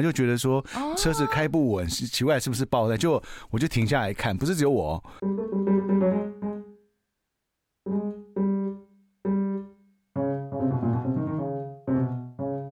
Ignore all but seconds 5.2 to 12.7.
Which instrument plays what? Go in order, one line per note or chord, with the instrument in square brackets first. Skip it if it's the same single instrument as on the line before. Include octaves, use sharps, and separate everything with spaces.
[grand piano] G3
A3
G3
G3
G3
G3
F#3
G#3
G#3
G3
G#3
G3
G3
C#3
C#3
C3
B2
A#2
B2
C3
D#3
D#3
C#3
C3
B2
C#3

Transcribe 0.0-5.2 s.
就觉得说车子开不稳，是奇怪是不是爆胎？就我就停下来看，不是只有我，